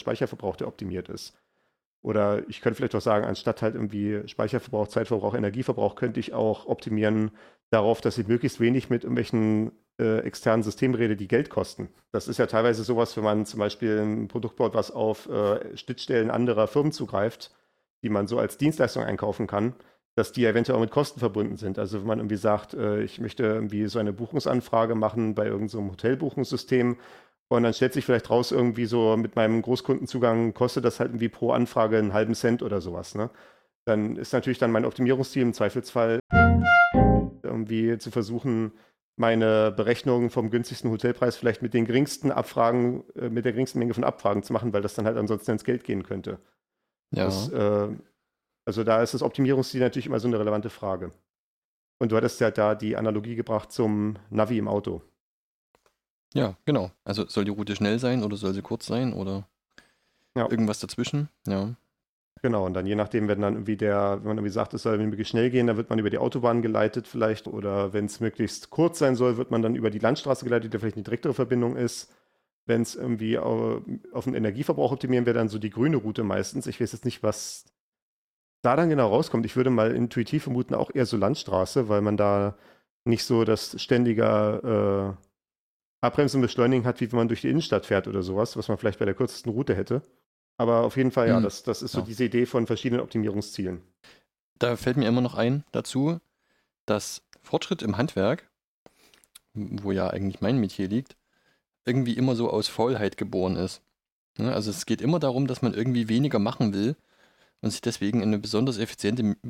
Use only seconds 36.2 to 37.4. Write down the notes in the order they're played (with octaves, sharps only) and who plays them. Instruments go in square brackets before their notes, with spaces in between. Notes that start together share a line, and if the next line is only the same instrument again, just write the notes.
[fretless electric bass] F2 C3 G3 A#3 [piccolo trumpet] F5
[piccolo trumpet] F5
[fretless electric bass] A#1 G#2 G3 C4